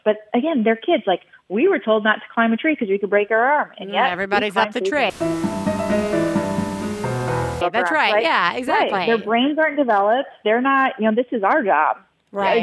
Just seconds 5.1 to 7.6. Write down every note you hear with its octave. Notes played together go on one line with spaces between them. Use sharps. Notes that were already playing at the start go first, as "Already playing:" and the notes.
E3 E5
G2
G2 D#5
E5
G#3 D#5
E3 D5
G2
G2
G#3
B2 C5
C5
E2 B4